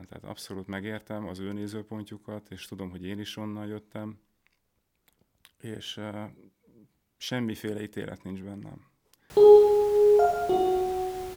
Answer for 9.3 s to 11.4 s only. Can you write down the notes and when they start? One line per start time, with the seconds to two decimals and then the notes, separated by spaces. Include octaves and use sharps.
9.37 G#4
10.19 F5
10.49 F#4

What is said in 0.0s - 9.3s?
Tehát abszolút megértem az ő nézőpontjukat, és tudom, hogy én is onnan jöttem, és semmiféle ítélet nincs bennem.